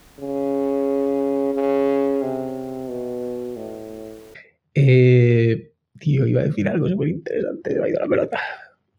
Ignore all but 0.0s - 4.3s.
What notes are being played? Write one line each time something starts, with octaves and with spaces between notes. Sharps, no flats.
C#3
C#3
C3
B2
A2